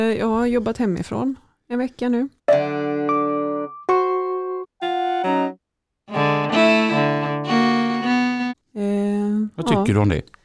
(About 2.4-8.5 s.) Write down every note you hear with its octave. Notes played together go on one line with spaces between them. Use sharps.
D3 F#3 D4 D5 E5
D6
F#4 C5 C#6
F4 F#5
F#3 C#4 D#4 A#5
D3 G#3
A3 E4
D3
A#3 F#4
B3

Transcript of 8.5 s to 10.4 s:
Eh, Vad tycker du om det?